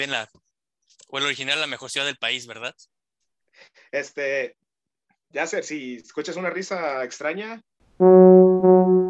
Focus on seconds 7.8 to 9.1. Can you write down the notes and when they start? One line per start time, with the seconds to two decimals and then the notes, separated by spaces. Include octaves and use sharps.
8.01 F#3
8.61 F#3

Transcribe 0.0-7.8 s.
en la, o el original, la mejor ciudad del país, ¿verdad? Este, ya sé, si escuchas una risa extraña